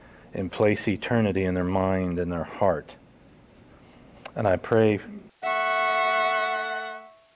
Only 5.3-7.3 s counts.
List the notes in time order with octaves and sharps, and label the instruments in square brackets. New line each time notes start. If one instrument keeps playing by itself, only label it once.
[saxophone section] A3 F#5 [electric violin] E5 C#6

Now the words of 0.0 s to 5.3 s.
and place eternity in their mind and their heart. And I pray